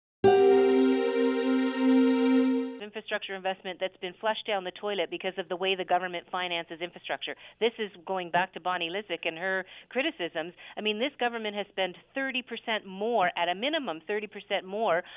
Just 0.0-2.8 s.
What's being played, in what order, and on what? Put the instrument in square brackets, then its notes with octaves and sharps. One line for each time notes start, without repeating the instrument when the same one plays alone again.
[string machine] C4 A#4 [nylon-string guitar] G4 F#5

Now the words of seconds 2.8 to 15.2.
infrastructure investment that's been flushed down the toilet because of the way the government finances infrastructure. This is going back to Bonnie Lysyk and her criticisms. I mean, this government has spent 30% more, at a minimum, 30% more